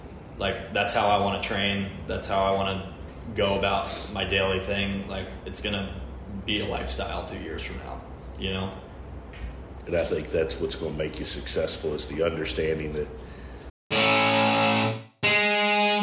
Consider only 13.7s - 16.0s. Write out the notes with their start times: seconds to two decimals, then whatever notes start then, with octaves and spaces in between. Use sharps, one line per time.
13.91 A2 C#4
15.24 G#3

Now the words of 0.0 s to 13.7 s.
like that's how I want to train. That's how I want to go about my daily thing. Like it's gonna be a lifestyle two years from now. You know, And I think that's what's going to make you successful is the understanding that